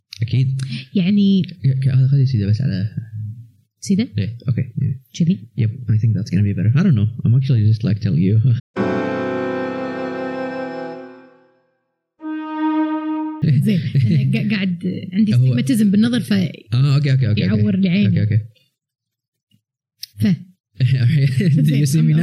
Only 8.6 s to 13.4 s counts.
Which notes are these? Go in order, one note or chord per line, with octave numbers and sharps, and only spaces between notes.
G2 B2 E3 F#3 A3 C4
D#4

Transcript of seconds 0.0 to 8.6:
أكيد يعني هذا خلي سيدة بس على سيدة ليه okay كذي Yep, I think that's gonna be better. I don't know. I'm actually just like telling you.